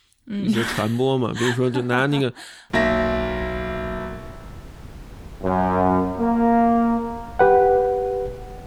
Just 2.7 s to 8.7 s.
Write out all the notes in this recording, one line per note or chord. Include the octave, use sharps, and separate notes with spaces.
B1 A#3 E5 A#6
F#2
A#3
G4 B4 F#5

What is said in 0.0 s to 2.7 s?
一些传播嘛，比如说就拿那个